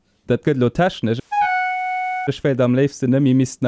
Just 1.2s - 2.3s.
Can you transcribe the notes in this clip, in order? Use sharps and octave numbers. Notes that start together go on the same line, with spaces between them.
G#5
F#5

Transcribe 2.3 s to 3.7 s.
Ech will am leefste nëmi misisten